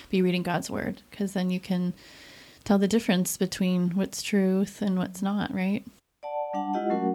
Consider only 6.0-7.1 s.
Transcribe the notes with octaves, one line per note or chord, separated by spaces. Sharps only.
D5 F#5 A5
G3 D4 F#5 A5
G#3 E4 F4 G4 D#5 F#5
F#3 A3 C#4 F#4 A#4 F#5